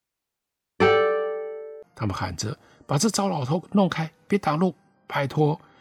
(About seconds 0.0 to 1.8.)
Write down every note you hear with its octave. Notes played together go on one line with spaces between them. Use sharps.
G4 A4 D5